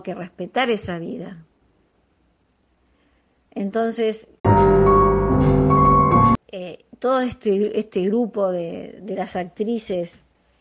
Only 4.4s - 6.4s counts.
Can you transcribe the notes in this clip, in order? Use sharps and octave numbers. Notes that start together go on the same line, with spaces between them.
G#1 G2 G3 A#5
C#6
G1 F2 C3
C#6
C6
C#6
A#2 F3 C#6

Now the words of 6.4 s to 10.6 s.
eh, todo este, este grupo de, las actrices,